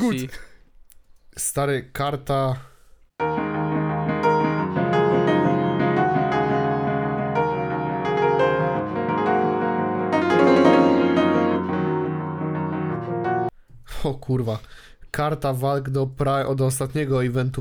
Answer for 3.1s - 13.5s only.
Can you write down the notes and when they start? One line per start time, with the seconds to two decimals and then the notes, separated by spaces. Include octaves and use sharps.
3.20 D#2 A#4
3.37 D#3 G#3
3.54 D#2
3.72 D#3 G#3
3.89 D#2
4.06 D#3 G#3
4.23 D#2 A#4
4.40 D#3 G#3
4.58 F#2
4.76 C#3 F3 G#3
4.93 F#2 G#4
5.11 C#3 F3 G#3
5.27 F#2 D#4
5.45 C#3 F3 G#3
5.62 F#2
5.80 C#3 F3 G#3
5.97 D#2 F#4
6.14 C#3 G#3
6.32 D#2 G#4
6.49 C#3 G#3
6.66 D#2
6.83 C#3 G#3
7.01 D#2
7.18 C#3 G#3
7.35 D#2 A#4
7.52 C#3 F#3
7.70 D#2
7.87 C#3 F#3
8.05 D#2 G#4
8.17 G#4
8.22 C#3 F#3 A#4
8.39 D#2 C5
8.57 C#3 F#3
8.74 G#2
8.91 F#3 A#3
9.08 G#2 A#4
9.18 G#4
9.26 F#3 A#3 F#4
9.44 G#2
9.60 F#3 A#3
9.78 G#2
9.95 F#3 A#3
10.13 F#2 D#4
10.21 F4
10.30 F3 A#3 G#4
10.39 C#4
10.47 F#2 C4
10.56 C#4
10.65 F3 A#3 D#4
10.73 C#4
10.82 F#2
11.00 F3 A#3
11.16 F#2 D#4
11.34 F3 A#3
11.51 F#2
11.69 D#3 F#3
11.86 F#2
12.04 D#3 F#3
12.20 F#2
12.38 D#3 F#3
12.55 F#2
12.72 D#3 F#3
12.90 A#2
13.07 F3 A#3
13.24 A#2 F#4